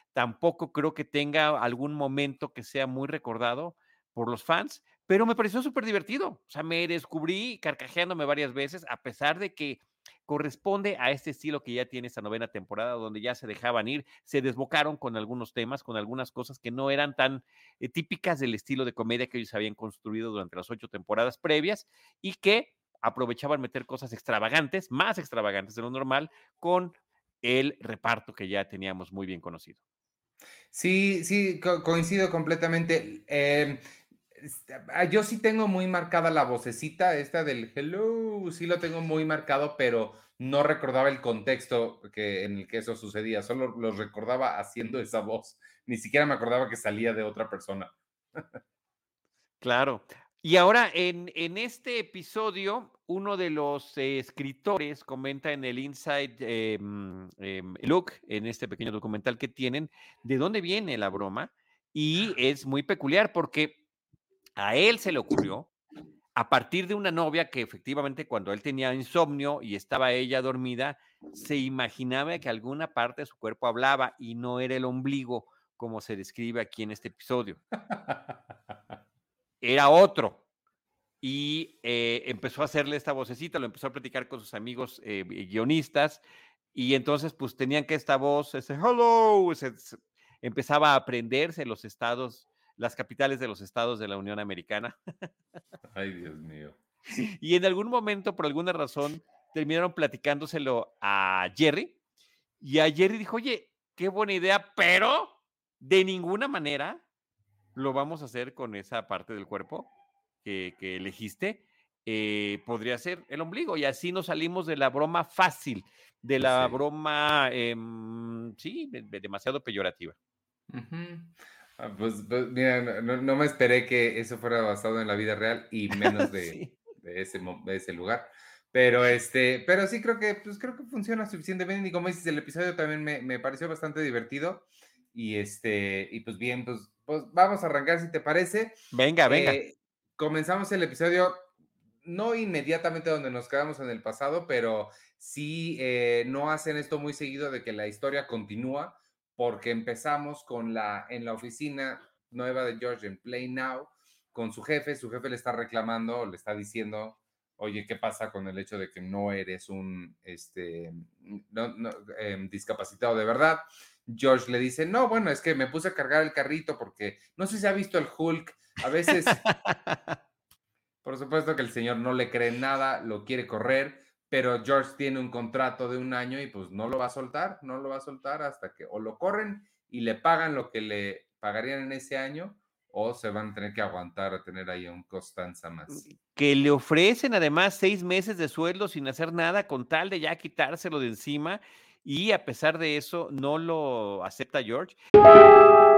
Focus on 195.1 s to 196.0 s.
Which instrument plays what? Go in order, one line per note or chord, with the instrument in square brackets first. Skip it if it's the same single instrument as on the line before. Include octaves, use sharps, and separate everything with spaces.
[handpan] G#4
E5
G4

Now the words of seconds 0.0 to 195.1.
tampoco creo que tenga algún momento que sea muy recordado por los fans, pero me pareció súper divertido. O sea, me descubrí carcajeándome varias veces, a pesar de que corresponde a este estilo que ya tiene esta novena temporada, donde ya se dejaban ir, se desbocaron con algunos temas, con algunas cosas que no eran tan eh, típicas del estilo de comedia que ellos habían construido durante las ocho temporadas previas y que aprovechaban meter cosas extravagantes, más extravagantes de lo normal, con el reparto que ya teníamos muy bien conocido. Sí, sí, coincido completamente. Em, yo sí tengo muy marcada la vocecita, esta del hello, sí lo tengo muy marcado, pero no recordaba el contexto que, en el que eso sucedía, solo lo recordaba haciendo esa voz, ni siquiera me acordaba que salía de otra persona. Claro. Y ahora en, en este episodio, uno de los escritores comenta en el Inside em, em, Look, en este pequeño documental que tienen, de dónde viene la broma. Y es muy peculiar porque a él se le ocurrió a partir de una novia que efectivamente cuando él tenía insomnio y estaba ella dormida, se imaginaba que alguna parte de su cuerpo hablaba y no era el ombligo como se describe aquí en este episodio. Era otro. Y eh, empezó a hacerle esta vocecita, lo empezó a platicar con sus amigos eh, guionistas y entonces pues tenían que esta voz, ese hello, empezaba a aprenderse los estados las capitales de los estados de la Unión Americana. Ay, Dios mío. Y en algún momento, por alguna razón, terminaron platicándoselo a Jerry. Y a Jerry dijo, oye, qué buena idea, pero de ninguna manera lo vamos a hacer con esa parte del cuerpo que, elegiste. Eh, podría ser el ombligo. Y así nos salimos de la broma fácil, de la broma, em, sí, demasiado peyorativa. Ah, pues, pues, mira, no, me esperé que eso fuera basado en la vida real y menos de, ese, ese lugar. Pero este, pero sí creo que, pues creo que funciona suficientemente. Y como dices, el episodio también me, pareció bastante divertido. Y este, y pues bien, pues, pues vamos a arrancar si te parece. Venga, venga. Eh, comenzamos el episodio no inmediatamente donde nos quedamos en el pasado, pero sí eh, no hacen esto muy seguido de que la historia continúa porque empezamos con la, en la oficina nueva de George en Play Now, con su jefe, su jefe le está reclamando, le está diciendo, oye, ¿qué pasa con el hecho de que no eres un este, em, discapacitado de verdad? George le dice, no, bueno, es que me puse a cargar el carrito porque no sé si ha visto el Hulk, a veces, por supuesto que el señor no le cree nada, lo quiere correr, pero George tiene un contrato de un año y pues no lo va a soltar, no lo va a soltar hasta que o lo corren y le pagan lo que le pagarían en ese año o se van a tener que aguantar a tener ahí un Constanza más. Que le ofrecen además seis meses de sueldo sin hacer nada con tal de ya quitárselo de encima y a pesar de eso no lo acepta George.